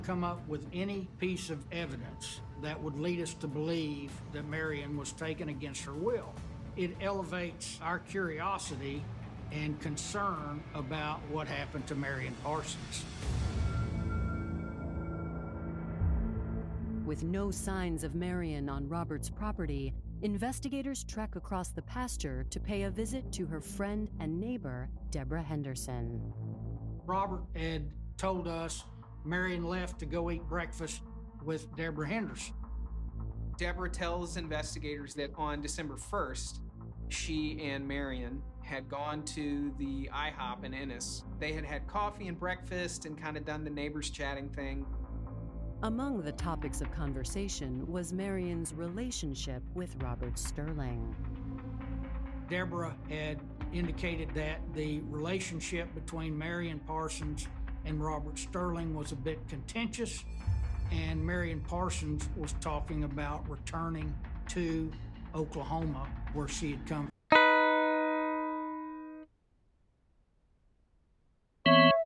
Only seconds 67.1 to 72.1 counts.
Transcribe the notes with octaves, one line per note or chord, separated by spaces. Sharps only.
D#4 B4
E3 B3 C4 C#5 E5